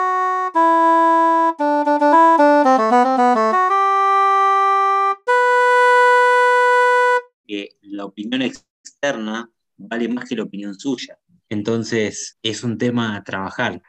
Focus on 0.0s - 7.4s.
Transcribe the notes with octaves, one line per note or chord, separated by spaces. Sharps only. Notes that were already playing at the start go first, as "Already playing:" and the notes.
Already playing: F#4
E4
D4
D4
D4
E4
D4
C4
A3
B3
C4
B3
A3
F#4
G4
B4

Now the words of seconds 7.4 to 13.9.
que la opinión externa vale más que la opinión suya. Entonces es un tema a trabajar.